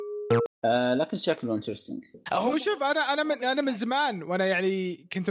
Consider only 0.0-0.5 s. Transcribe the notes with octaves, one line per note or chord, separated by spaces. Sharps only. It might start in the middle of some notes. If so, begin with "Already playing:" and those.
Already playing: G#4
A#2 A#4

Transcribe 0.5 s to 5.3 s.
آه لكن شكله interesting هو شوف أنا أنا من أنا من زمان وأنا يعني كنت